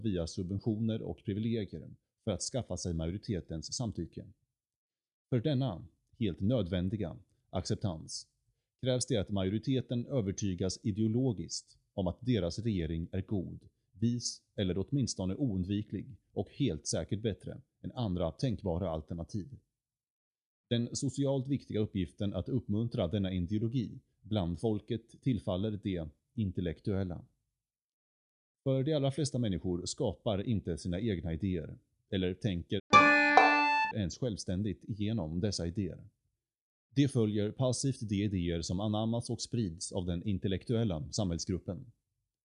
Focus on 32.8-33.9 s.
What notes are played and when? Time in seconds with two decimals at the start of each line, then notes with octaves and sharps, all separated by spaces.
32.93 D4 D5 G#5
33.37 G5 A5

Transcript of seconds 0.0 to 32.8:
via subventioner och privilegier för att skaffa sig majoritetens samtycke. För denna, helt nödvändiga, acceptans krävs det att majoriteten övertygas ideologiskt om att deras regering är god, vis eller åtminstone oundviklig och helt säkert bättre än andra tänkbara alternativ. Den socialt viktiga uppgiften att uppmuntra denna ideologi bland folket tillfaller de intellektuella. För de allra flesta människor skapar inte sina egna idéer, eller tänker